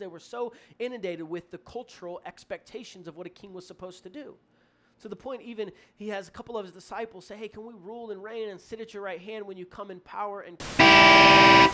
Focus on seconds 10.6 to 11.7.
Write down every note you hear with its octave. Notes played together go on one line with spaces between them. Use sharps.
E4 G4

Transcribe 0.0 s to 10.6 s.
they were so inundated with the cultural expectations of what a king was supposed to do. To the point, even he has a couple of his disciples say, Hey, can we rule and reign and sit at your right hand when you come in power and